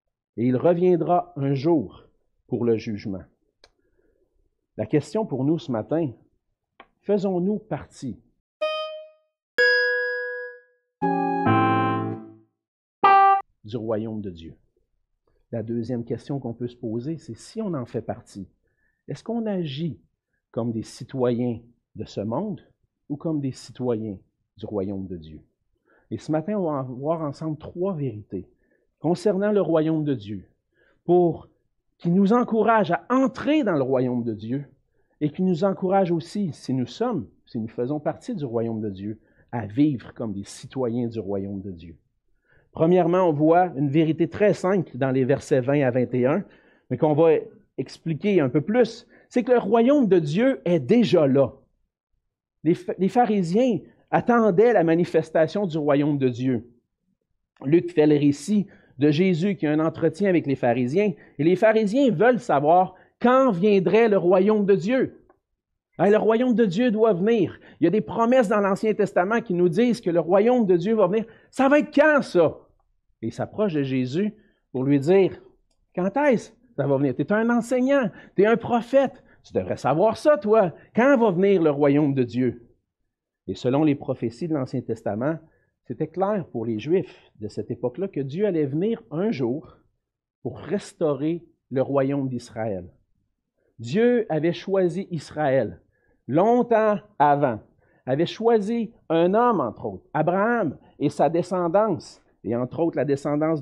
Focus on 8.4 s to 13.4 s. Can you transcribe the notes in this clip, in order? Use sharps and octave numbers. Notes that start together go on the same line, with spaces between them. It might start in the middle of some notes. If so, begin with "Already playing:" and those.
D#5
B4 G#6
F3 C#4 G4 G#5
A2 C4
G4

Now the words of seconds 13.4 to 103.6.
du royaume de Dieu? La deuxième question qu'on peut se poser, c'est si on en fait partie, est-ce qu'on agit comme des citoyens de ce monde ou comme des citoyens du royaume de Dieu? Et ce matin, on va voir ensemble trois vérités concernant le royaume de Dieu, pour qui nous encourage à entrer dans le royaume de Dieu et qui nous encourage aussi, si nous sommes, si nous faisons partie du royaume de Dieu, à vivre comme des citoyens du royaume de Dieu. Premièrement, on voit une vérité très simple dans les versets 20 à 21, mais qu'on va expliquer un peu plus c'est que le royaume de Dieu est déjà là. Les, pharisiens attendaient la manifestation du royaume de Dieu. Luc fait le récit de Jésus qui a un entretien avec les pharisiens, et les pharisiens veulent savoir quand viendrait le royaume de Dieu. Le royaume de Dieu doit venir. Il y a des promesses dans l'Ancien Testament qui nous disent que le royaume de Dieu va venir. Ça va être quand ça? Et il s'approche de Jésus pour lui dire, quand est-ce ça va venir? Tu es un enseignant, tu es un prophète. Tu devrais savoir ça, toi. Quand va venir le royaume de Dieu? Et selon les prophéties de l'Ancien Testament, c'était clair pour les Juifs de cette époque-là que Dieu allait venir un jour pour restaurer le royaume d'Israël. Dieu avait choisi Israël longtemps avant, avait choisi un homme, entre autres, Abraham et sa descendance, et entre autres la descendance